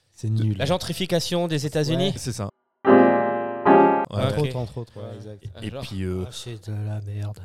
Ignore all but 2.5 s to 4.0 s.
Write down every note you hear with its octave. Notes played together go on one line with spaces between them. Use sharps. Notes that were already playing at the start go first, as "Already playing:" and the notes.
A#2 G#3 C4 G4
F3 G#3 C#4 G4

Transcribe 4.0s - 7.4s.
ouais. Ah, Entre autres, entre autres, ouais, exact. Et Genre. puis euh, c'est de la merde.